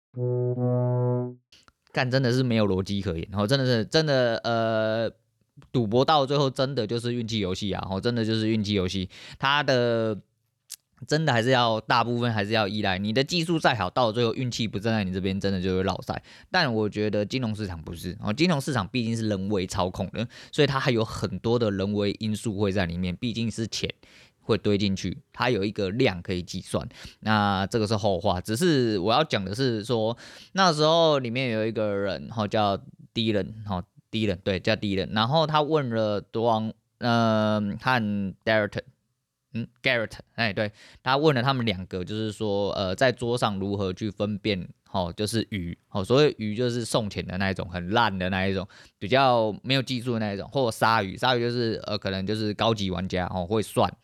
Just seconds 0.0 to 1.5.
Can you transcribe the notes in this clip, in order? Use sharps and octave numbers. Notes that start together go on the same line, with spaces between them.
B2
B2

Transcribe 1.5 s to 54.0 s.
干真的是没有逻辑可言，然后真的是真的呃，赌博到最后真的就是运气游戏啊，然后真的就是运气游戏，它的真的还是要大部分还是要依赖你的技术再好，到最后运气不站在你这边，真的就会落赛。但我觉得金融市场不是，哦，金融市场毕竟是人为操控的，所以它还有很多的人为因素会在里面，毕竟是钱。会堆进去，它有一个量可以计算，那这个是后话。只是我要讲的是说，那时候里面有一个人，哈，叫 Dylan，哈，Dylan，对，叫 Dylan。然后他问了多王，嗯、呃，和 Garrett，嗯，Garrett，哎，对，他问了他们两个，就是说，呃，在桌上如何去分辨，哦，就是鱼，哦，所谓鱼就是送钱的那一种，很烂的那一种，比较没有技术的那一种，或者鲨鱼，鲨鱼就是，呃，可能就是高级玩家，哦，会算。